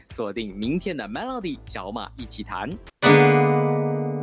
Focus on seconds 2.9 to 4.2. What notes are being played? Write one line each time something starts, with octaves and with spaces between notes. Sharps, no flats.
D3 G#3 A#3 B3 B4 D5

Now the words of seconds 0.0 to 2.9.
锁定明天的 Melody 小马一起谈，